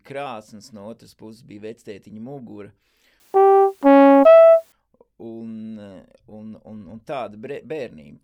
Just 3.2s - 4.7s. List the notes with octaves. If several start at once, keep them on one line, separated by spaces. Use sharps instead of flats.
G4
C#4
E5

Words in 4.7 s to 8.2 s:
Un, un, un, un tāda bērnība,